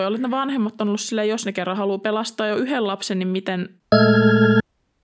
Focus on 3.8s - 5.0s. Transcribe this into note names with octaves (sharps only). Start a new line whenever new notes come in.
A#2 G#3 A3 A4 F6 G#6